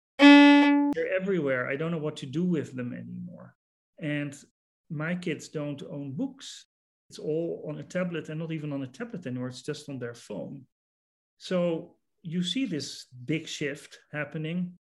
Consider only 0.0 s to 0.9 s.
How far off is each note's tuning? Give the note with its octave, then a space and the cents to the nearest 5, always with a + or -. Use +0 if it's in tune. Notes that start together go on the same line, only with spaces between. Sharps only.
D4 -40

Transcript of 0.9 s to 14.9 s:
They're everywhere. I don't know what to do with them anymore. And my kids don't own books. It's all on a tablet and not even on a tablet anymore. It's just on their phone. So you see this big shift happening.